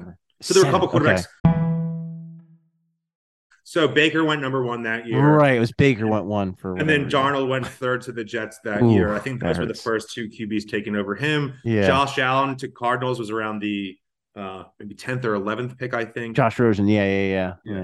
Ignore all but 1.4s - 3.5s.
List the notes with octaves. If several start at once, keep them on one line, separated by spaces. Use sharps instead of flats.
E3